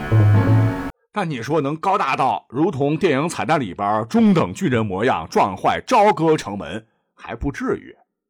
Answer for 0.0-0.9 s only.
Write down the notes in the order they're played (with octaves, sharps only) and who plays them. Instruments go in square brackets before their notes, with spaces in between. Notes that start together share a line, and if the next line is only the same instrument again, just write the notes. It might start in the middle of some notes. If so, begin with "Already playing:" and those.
Already playing: [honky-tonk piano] D2
[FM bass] A2
G#2
[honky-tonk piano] C3 F3 A#3 C#4
[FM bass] A2